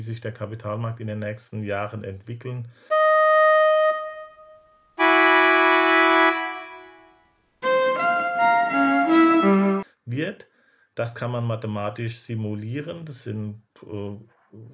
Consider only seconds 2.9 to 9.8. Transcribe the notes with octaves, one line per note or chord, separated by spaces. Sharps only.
D#5
E4 F#4 G#5 B5 D6
C5
F5
F5 A#5
C#4 F5
E4 E5
G3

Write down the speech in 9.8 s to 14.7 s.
wird. Das kann man mathematisch simulieren. Das sind äh,